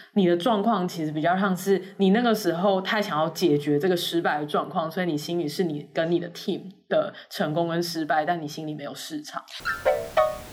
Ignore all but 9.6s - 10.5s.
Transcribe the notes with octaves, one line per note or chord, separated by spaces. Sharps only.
E6 F6 G6 A6
A#4 C5 D5 E5 F#5
D5 D#5 F#5 C#6 D#6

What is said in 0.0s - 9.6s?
你的状况其实比较像是你那个时候太想要解决这个失败的状况，所以你心里是你跟你的 team 的成功跟失败，但你心里没有市场。